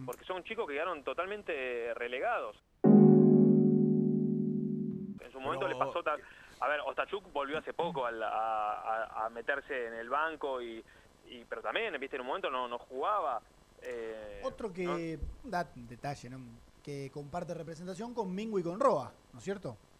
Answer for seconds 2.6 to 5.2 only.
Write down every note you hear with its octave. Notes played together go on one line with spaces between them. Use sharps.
D#3 G3 G#3 A#3 C#4 F#4